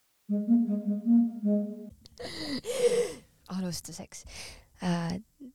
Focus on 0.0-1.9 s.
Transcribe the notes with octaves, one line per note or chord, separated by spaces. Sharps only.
G#3
A#3
G#3
G#3
A#3
G#3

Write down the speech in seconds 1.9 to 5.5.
alustuseks. Äh,